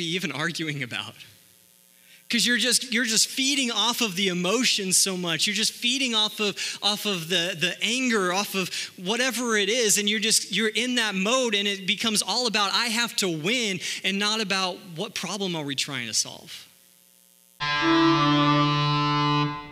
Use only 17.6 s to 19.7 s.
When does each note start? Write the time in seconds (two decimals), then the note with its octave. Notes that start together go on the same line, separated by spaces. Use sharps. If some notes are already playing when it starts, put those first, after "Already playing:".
Already playing: D3
17.82 E4
18.18 D4